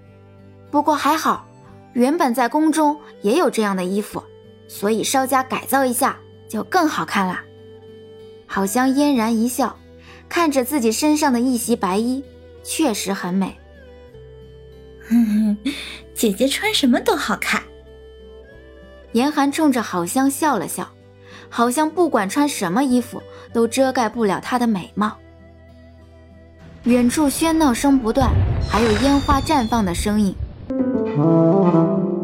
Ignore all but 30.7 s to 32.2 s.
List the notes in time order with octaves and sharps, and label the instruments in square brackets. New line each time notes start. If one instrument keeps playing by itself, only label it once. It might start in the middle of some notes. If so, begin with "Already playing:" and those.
Already playing: [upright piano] C4
B3
A3
[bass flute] D3
E3
G3
F3
E3
[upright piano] G3
F3